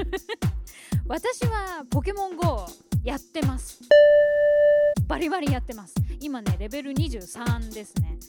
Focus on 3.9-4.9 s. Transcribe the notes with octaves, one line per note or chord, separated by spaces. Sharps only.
D5